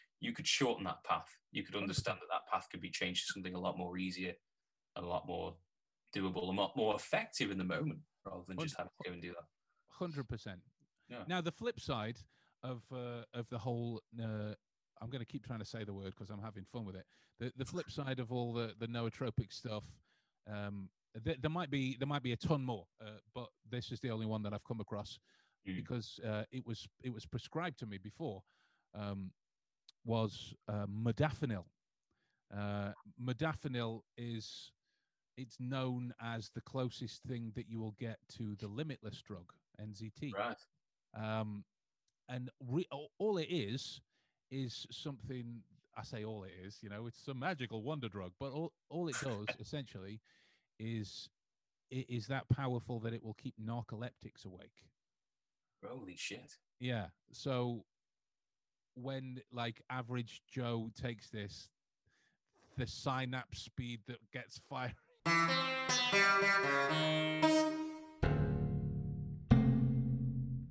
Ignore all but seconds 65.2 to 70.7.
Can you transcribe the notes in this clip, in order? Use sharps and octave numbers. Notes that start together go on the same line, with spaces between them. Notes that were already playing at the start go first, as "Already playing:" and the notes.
E3
C4
B3
G3
G3
C#3
D#3
D#4
D1 F2 C#3
E1 C3 A3 A#3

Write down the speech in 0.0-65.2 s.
you could shorten that path, you could understand that that path could be changed to something a lot more easier, a lot more doable, a lot more effective in the moment, rather than just having to go and do that. Hundred percent. Yeah. Now the flip side of uh, of the whole, uh, I'm going to keep trying to say the word because I'm having fun with it. The the flip side of all the the nootropic stuff, um, th- there might be there might be a ton more, uh, but this is the only one that I've come across Mm. because uh, it was it was prescribed to me before. Um, was uh, modafinil. Uh, modafinil is it's known as the closest thing that you will get to the limitless drug NZT. Right. Um, and re- all- all it is is something. I say all it is. You know, it's a magical wonder drug, but all all it does essentially is is that powerful that it will keep narcoleptics awake. Holy shit. Yeah. So when like average Joe takes this, the synapse speed that gets fired